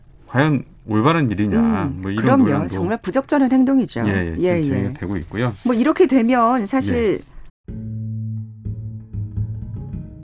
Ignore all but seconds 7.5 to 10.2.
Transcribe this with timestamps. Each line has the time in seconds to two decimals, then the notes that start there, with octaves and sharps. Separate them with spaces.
7.68 A2
8.65 A2
9.13 G#2
9.36 A2
9.61 B2
9.76 C#3
9.93 D#3